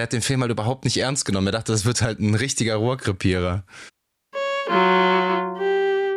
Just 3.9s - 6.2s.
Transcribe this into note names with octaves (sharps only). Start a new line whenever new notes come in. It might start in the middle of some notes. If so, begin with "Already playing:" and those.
C#5
F#3 F4
G4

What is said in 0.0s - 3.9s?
Der hat den Film halt überhaupt nicht ernst genommen. Er dachte, das wird halt ein richtiger Rohrkrepierer.